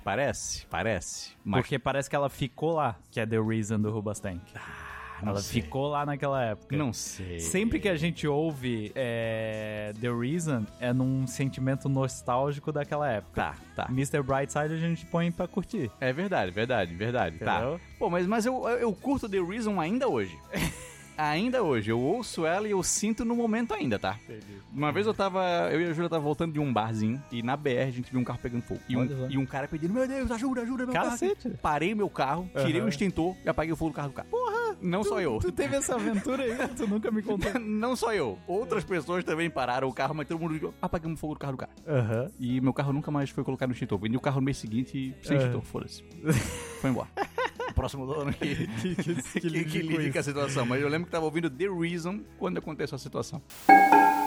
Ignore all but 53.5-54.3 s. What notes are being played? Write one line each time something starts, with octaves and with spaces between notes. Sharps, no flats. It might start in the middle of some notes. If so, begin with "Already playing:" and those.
D4 G5
D4 A5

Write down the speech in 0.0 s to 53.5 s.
Parece, parece. Mas Porque parece que ela ficou lá, que é The Reason do Rubastank. não ela sei. ficou lá naquela época. Não sei. Sempre que a gente ouve é, The Reason, é num sentimento nostálgico daquela época. Tá, tá. Mr. Brightside a gente põe pra curtir. É verdade, verdade, verdade. Tá. Entendeu? Pô, mas, mas eu, eu curto The Reason ainda hoje. Ainda hoje, eu ouço ela e eu sinto no momento ainda, tá? Entendi. Uma vez eu tava, eu e a Júlia tava voltando de um barzinho e na BR a gente viu um carro pegando fogo. E um, e um cara pedindo, meu Deus, ajuda, ajuda, meu Cacete. carro. Parei meu carro, tirei Aham. o extintor e apaguei o fogo do carro do cara. Porra! Não só eu. Tu teve essa aventura aí, tu nunca me contou. Não só eu. Outras pessoas também pararam o carro, mas todo mundo ligou, apagamos o fogo do carro do cara. Aham. E meu carro nunca mais foi colocado no extintor. Vendi o carro no mês seguinte e sem É. extintor, foda-se. Foi embora. Próximo dono que, Que- que- que que, com a situação. Mas eu lembro que tava ouvindo The Reason quando aconteceu a situação.